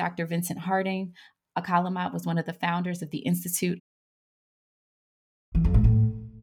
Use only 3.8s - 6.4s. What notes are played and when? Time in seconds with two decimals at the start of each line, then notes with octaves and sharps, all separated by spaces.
5.55 E3
5.64 F2
5.74 G#2
5.84 A2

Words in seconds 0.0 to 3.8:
Dr. Vincent Harding, Alkalimat was one of the founders of the Institute